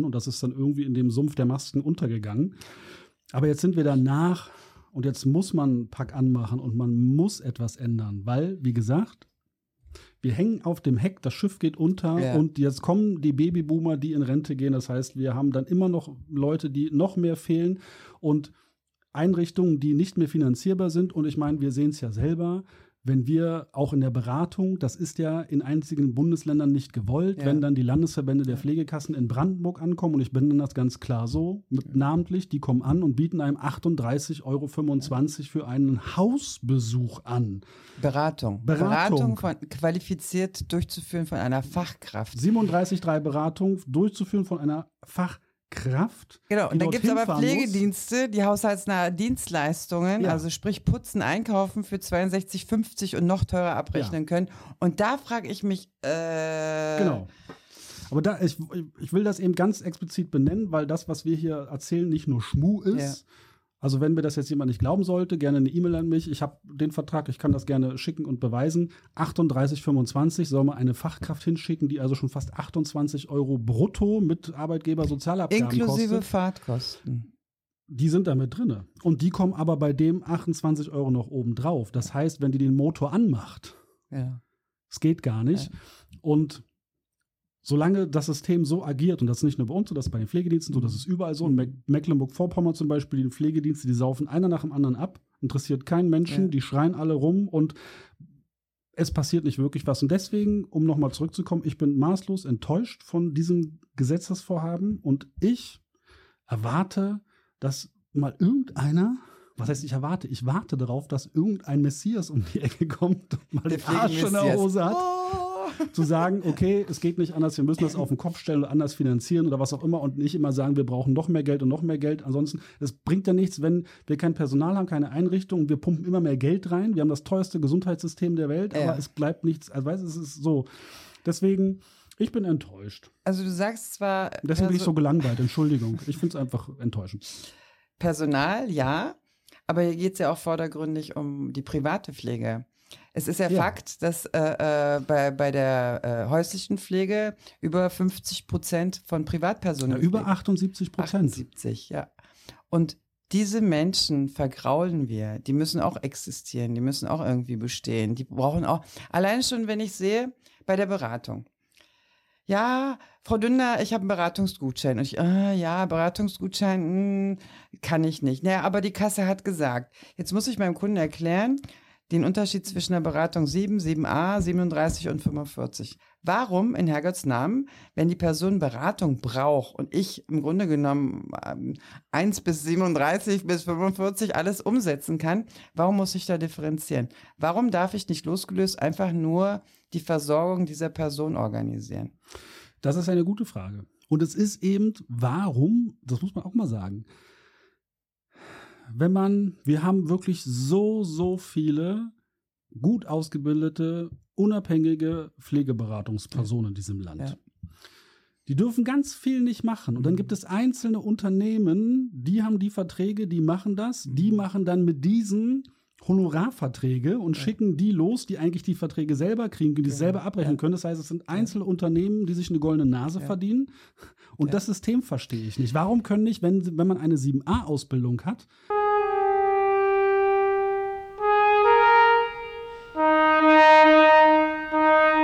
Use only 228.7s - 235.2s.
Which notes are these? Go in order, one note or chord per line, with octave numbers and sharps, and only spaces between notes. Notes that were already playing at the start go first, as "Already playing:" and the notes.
Already playing: G#4
G4
G#4
A#4
D#4
D#4
D#4
D#4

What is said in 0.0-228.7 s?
Und das ist dann irgendwie in dem Sumpf der Masken untergegangen. Aber jetzt sind wir danach und jetzt muss man Pack anmachen und man muss etwas ändern, weil, wie gesagt, wir hängen auf dem Heck, das Schiff geht unter ja. und jetzt kommen die Babyboomer, die in Rente gehen. Das heißt, wir haben dann immer noch Leute, die noch mehr fehlen und Einrichtungen, die nicht mehr finanzierbar sind. Und ich meine, wir sehen es ja selber wenn wir auch in der Beratung, das ist ja in einzigen Bundesländern nicht gewollt, ja. wenn dann die Landesverbände der Pflegekassen in Brandenburg ankommen, und ich bin dann das ganz klar so, mit, ja. namentlich, die kommen an und bieten einem 38,25 Euro für einen Hausbesuch an. Beratung. Beratung. Beratung von, qualifiziert durchzuführen von einer Fachkraft. 37,3 Beratung durchzuführen von einer Fachkraft. Kraft. Genau, und dann gibt es aber Pflegedienste, muss. die haushaltsnahe Dienstleistungen, ja. also sprich Putzen, Einkaufen für 62,50 und noch teurer abrechnen ja. können. Und da frage ich mich, äh, Genau. Aber da, ich, ich will das eben ganz explizit benennen, weil das, was wir hier erzählen, nicht nur Schmu ist, ja. Also wenn mir das jetzt jemand nicht glauben sollte, gerne eine E-Mail an mich. Ich habe den Vertrag, ich kann das gerne schicken und beweisen. 38,25 soll man eine Fachkraft hinschicken, die also schon fast 28 Euro brutto mit Arbeitgeber Sozialabgaben Inklusive kostet. Fahrtkosten. Die sind damit drinne. Und die kommen aber bei dem 28 Euro noch oben drauf. Das heißt, wenn die den Motor anmacht, ja. es geht gar nicht. Ja. Und solange das System so agiert, und das ist nicht nur bei uns so, das ist bei den Pflegediensten so, das ist überall so, in Mecklenburg-Vorpommern zum Beispiel, die Pflegedienste, die saufen einer nach dem anderen ab, interessiert keinen Menschen, ja. die schreien alle rum und es passiert nicht wirklich was. Und deswegen, um nochmal zurückzukommen, ich bin maßlos enttäuscht von diesem Gesetzesvorhaben und ich erwarte, dass mal irgendeiner was heißt, ich erwarte? Ich warte darauf, dass irgendein Messias um die Ecke kommt und mal den Arsch in der Hose hat. Oh zu sagen, okay, es geht nicht anders, wir müssen das auf den Kopf stellen oder anders finanzieren oder was auch immer und nicht immer sagen, wir brauchen noch mehr Geld und noch mehr Geld. Ansonsten, es bringt ja nichts, wenn wir kein Personal haben, keine Einrichtung, wir pumpen immer mehr Geld rein. Wir haben das teuerste Gesundheitssystem der Welt, ja. aber es bleibt nichts. Also, weißt, es ist so. Deswegen, ich bin enttäuscht. Also du sagst zwar. Deswegen bin ich so gelangweilt, Entschuldigung. Ich finde es einfach enttäuschend. Personal, ja. Aber hier geht es ja auch vordergründig um die private Pflege. Es ist ja, ja. Fakt, dass äh, äh, bei, bei der äh, häuslichen Pflege über 50 Prozent von Privatpersonen. Ja, über 78 Prozent. 78, ja. Und diese Menschen vergraulen wir. Die müssen auch existieren. Die müssen auch irgendwie bestehen. Die brauchen auch, allein schon, wenn ich sehe, bei der Beratung. Ja, Frau Dünder, ich habe einen Beratungsgutschein. Und ich, äh, ja, Beratungsgutschein mh, hm, kann ich nicht. Naja, aber die Kasse hat gesagt. Jetzt muss ich meinem Kunden erklären, den Unterschied zwischen der Beratung 7, 7a, 37 und 45. Warum in Herrgotts Namen, wenn die Person Beratung braucht und ich im Grunde genommen ähm, 1 bis 37 bis 45 alles umsetzen kann, warum muss ich da differenzieren? Warum darf ich nicht losgelöst einfach nur die Versorgung dieser Person organisieren? Das ist eine gute Frage. Und es ist eben, warum, das muss man auch mal sagen, wenn man, wir haben wirklich so, so viele gut ausgebildete, unabhängige Pflegeberatungspersonen ja. in diesem Land. Ja. Die dürfen ganz viel nicht machen. Und dann gibt es einzelne Unternehmen, die haben die Verträge, die machen das, die machen dann mit diesen Honorarverträge und ja. schicken die los, die eigentlich die Verträge selber kriegen, die ja. selber abrechnen können. Das heißt, es sind einzelne Unternehmen, die sich eine goldene Nase verdienen. Und das System verstehe ich nicht. Warum können nicht, wenn, wenn man eine 7a-Ausbildung hat,